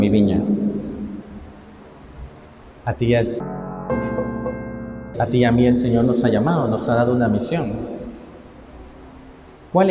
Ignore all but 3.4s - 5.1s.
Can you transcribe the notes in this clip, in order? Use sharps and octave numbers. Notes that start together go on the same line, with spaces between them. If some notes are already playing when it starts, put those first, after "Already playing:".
Already playing: F#1 F#2 D3 F#3 A3
C2 A#2 A3 C5
C5
C5